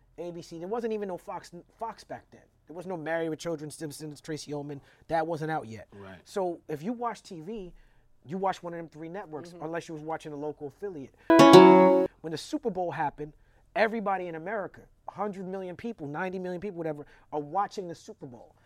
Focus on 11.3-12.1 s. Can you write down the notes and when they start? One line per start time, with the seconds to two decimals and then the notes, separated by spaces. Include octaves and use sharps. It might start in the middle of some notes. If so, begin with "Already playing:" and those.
Already playing: E4 B4
11.39 C#4
11.53 F#3